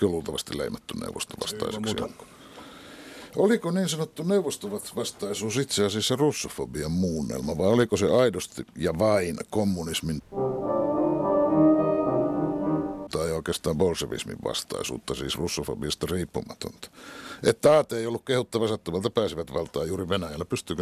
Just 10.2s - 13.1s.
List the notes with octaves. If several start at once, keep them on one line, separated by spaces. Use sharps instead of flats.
D2 C3 G3
A2 F3 D4 D5
D2 D3 F3 D#4 D#5
A2 G3 D4 D5
D#2 D#3 G3 D#4 D#5
G2 D#3 G3 D#4 D#5
D2 C3 F3 D4 D5
F2 D#3 G3
D#2 D#3 G3